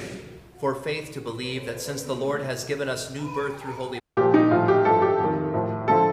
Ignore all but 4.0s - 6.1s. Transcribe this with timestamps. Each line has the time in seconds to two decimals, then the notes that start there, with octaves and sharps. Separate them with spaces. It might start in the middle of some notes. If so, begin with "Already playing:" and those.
4.17 A#2 F3 G4
4.34 D#4
4.51 A2 F3 F4
4.68 G4
4.85 G2 F3 A4
5.02 G4
5.20 F2 D#3
5.54 A2 F3
5.88 D3 F3 A4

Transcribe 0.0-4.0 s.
for faith to believe that since the Lord has given us new birth through holy